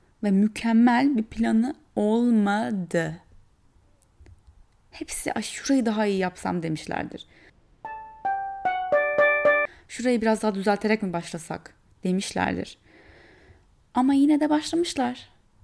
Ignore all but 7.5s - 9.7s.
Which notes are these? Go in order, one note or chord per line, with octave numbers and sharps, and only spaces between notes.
A5
G5
F#5
D5
D5
D5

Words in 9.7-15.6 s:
Şurayı biraz daha düzelterek mi başlasak demişlerdir. Ama yine de başlamışlar.